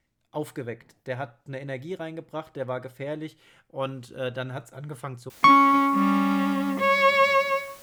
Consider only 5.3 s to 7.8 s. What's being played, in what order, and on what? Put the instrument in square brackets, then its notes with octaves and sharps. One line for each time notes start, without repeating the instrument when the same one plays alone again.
[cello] C#4 [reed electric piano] C#6
[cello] G3 C#4
C#5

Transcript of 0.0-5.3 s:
aufgeweckt. Der hat eine Energie reingebracht, der war gefährlich und äh, dann hat es angefangen zu